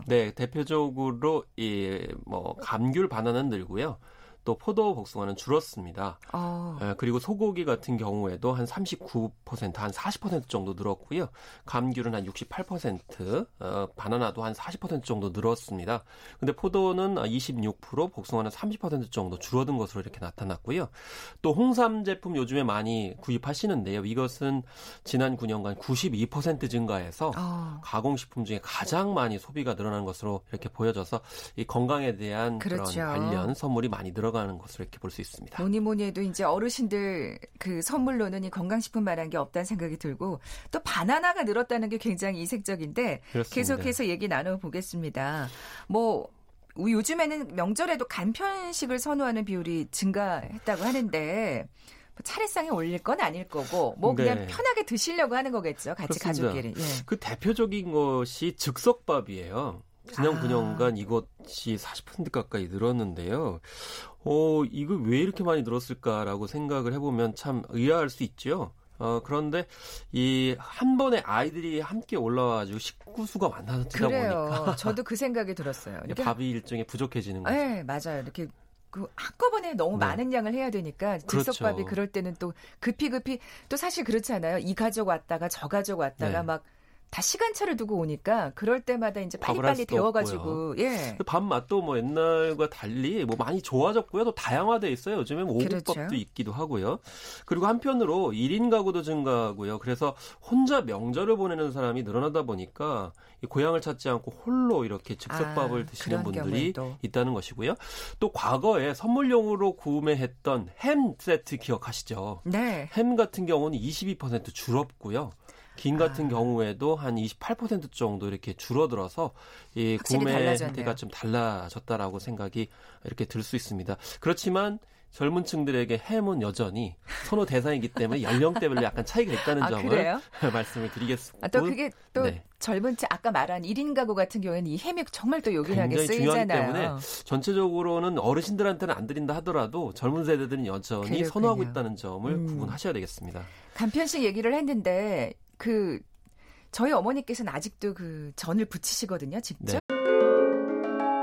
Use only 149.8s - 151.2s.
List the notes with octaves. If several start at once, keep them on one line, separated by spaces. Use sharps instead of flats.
C4 C5
F#4 A4 C5
A3 C#5
C#4 G#4
A3
D#4 G#4
C#4 C#5 E5
G#4 E5 G#5